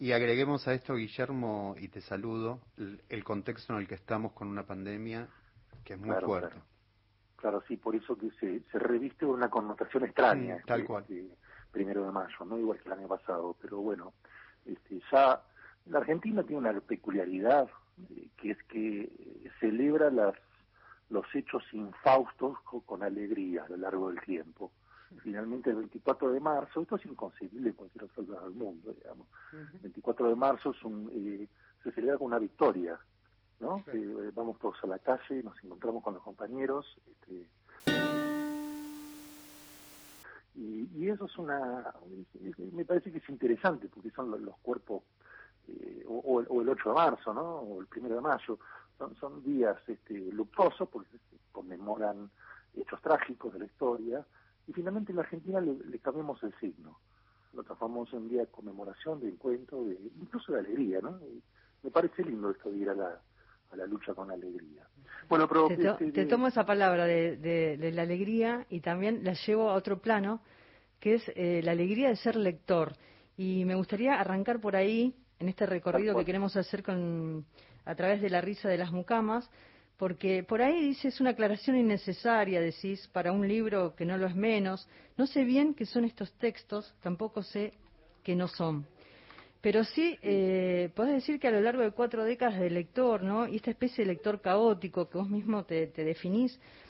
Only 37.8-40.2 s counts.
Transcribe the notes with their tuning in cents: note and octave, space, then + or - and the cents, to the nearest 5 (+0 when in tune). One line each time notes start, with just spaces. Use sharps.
D4 +25 A#5 +0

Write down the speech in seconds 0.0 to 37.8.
Y agreguemos a esto, Guillermo, y te saludo, el, el contexto en el que estamos con una pandemia que es muy Claro, fuerte. claro. Claro, sí, por eso que se, se reviste una connotación extraña. Tal este, cual. este primero de mayo, no igual que el año pasado, pero bueno, este, ya la Argentina tiene una peculiaridad eh, que es que eh, celebra las los hechos infaustos co- con, alegría a lo largo del tiempo. Finalmente el 24 de marzo, esto es inconcebible en cualquier otro lugar del mundo, digamos. El 24 de marzo es un, eh, se celebra con una victoria, ¿no? Sí. Eh, vamos todos a la calle, nos encontramos con los compañeros, este,